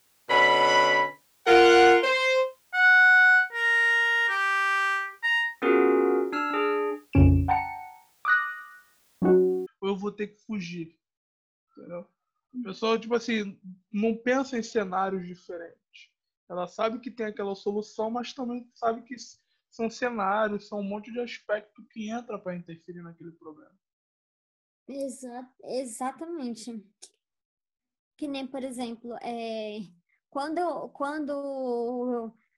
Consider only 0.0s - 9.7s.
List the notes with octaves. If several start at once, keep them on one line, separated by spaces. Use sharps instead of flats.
B2 D3 C#4 B5
F4 A#4 F#5
C5
F#5
A#4
G4
A#5
B3 C#4 F4 F#4 G#4 A#4
D4 E6 F6
D4 G#4
A#1 F2 C#3 C#4 D7 E7
F#5 G5 A5 A#5 C#7
D6 D#6 F#6 A#6
F#3 C#4 D#4 F#4